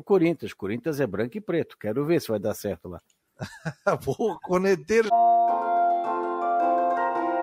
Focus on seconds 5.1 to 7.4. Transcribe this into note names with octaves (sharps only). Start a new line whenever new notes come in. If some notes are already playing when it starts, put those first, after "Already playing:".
Already playing: A#3 F4 G5 A#5
A3 C4 F4 G5
F5
G5
F5
A3 C4 F4 E5
F5
D5
F3 C4 E4 C5
C5
C5
A#4
F3 C4 E4 A#4